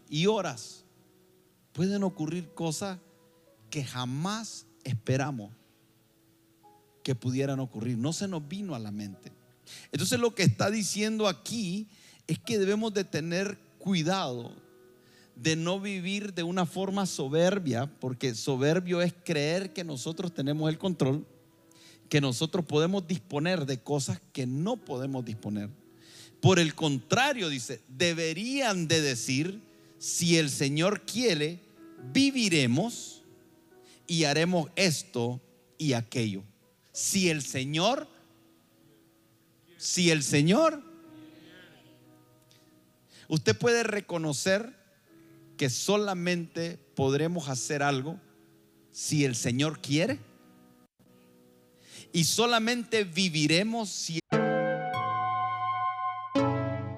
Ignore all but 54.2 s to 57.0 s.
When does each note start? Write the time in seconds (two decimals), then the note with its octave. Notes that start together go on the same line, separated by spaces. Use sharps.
54.32 D#3 A3 C4 A4 C5 F#5
54.94 A2 C6 C#6
56.35 G2 B2 C#4 E4 A4